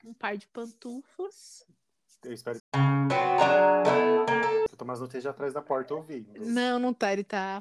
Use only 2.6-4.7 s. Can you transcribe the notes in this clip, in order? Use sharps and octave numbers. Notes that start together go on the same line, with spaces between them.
C#3
F#3 B3 C4
F#3 D4 G#4 A#5
A3 B3 D#4 E4
A#3
A4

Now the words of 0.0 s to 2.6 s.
um par de pantufas. Eu espero